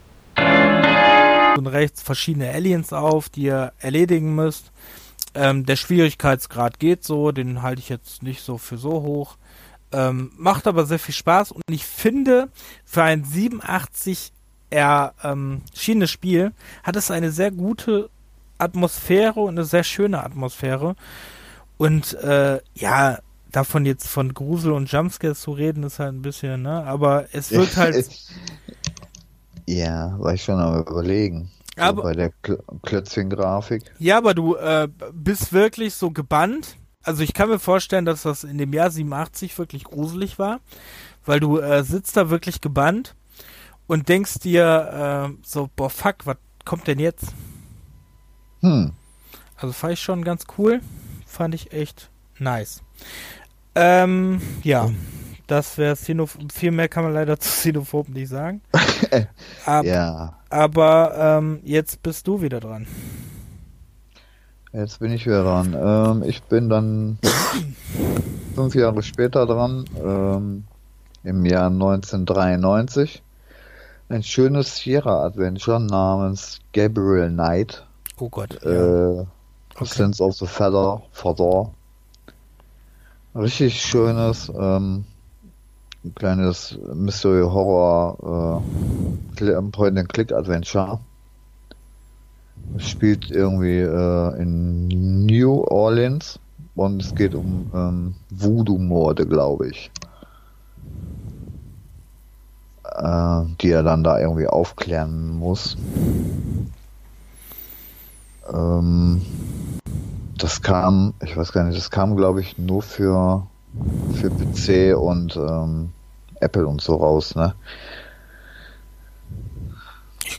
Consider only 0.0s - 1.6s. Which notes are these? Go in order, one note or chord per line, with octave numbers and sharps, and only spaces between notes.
E3 G#3 C#4 D4 F4
D4 D#4 F4 G#4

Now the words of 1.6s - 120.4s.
und rechts verschiedene Aliens auf, die ihr erledigen müsst. Ähm, der Schwierigkeitsgrad geht so, den halte ich jetzt nicht so für so hoch. Ähm, macht aber sehr viel Spaß und ich finde, für ein 87 er ähm, Spiel hat es eine sehr gute Atmosphäre und eine sehr schöne Atmosphäre. Und äh, ja, davon jetzt von Grusel und Jumpscares zu reden, ist halt ein bisschen, ne? Aber es wird halt. ja, war ich schon am überlegen. So aber, bei der Kl Klötzchen-Grafik. Ja, aber du äh, bist wirklich so gebannt. Also ich kann mir vorstellen, dass das in dem Jahr 87 wirklich gruselig war, weil du äh, sitzt da wirklich gebannt und denkst dir äh, so, boah, fuck, was kommt denn jetzt? Hm. Also fand ich schon ganz cool. Fand ich echt nice. Ähm, ja, das wäre Xenophob. Viel mehr kann man leider zu Xenophob nicht sagen. Ab, ja. Aber ähm, jetzt bist du wieder dran. Jetzt bin ich wieder dran. Ähm, ich bin dann fünf Jahre später dran, ähm, im Jahr 1993. Ein schönes Sierra-Adventure namens Gabriel Knight. Oh Gott. Äh, ja. okay. Sense of the Feather, Feather richtig schönes, ähm, kleines Mystery Horror äh, Point-and-Click-Adventure. Spielt irgendwie äh, in New Orleans und es geht um ähm, Voodoo-Morde, glaube ich. Äh, die er dann da irgendwie aufklären muss. Ähm, das kam, ich weiß gar nicht, das kam glaube ich nur für, für PC und ähm, Apple und so raus, ne? Ich